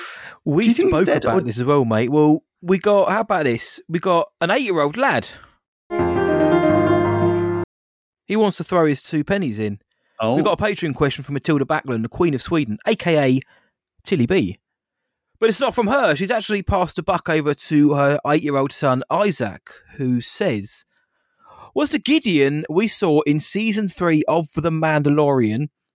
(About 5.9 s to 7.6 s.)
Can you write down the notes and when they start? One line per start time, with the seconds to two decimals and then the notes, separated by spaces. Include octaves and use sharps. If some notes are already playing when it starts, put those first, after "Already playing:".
Already playing: G#3 F4
5.99 F2
6.15 F2 G4
6.28 D#4
6.33 D#3
6.40 D#4
6.51 F3 F4
6.63 D#4
6.69 G#1
6.74 F4
6.86 G#1 F4
7.05 G#2
7.22 F3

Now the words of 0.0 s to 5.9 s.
Do We you think he's spoke about or- this as well, mate. Well, we got how about this? We got an eight-year-old lad.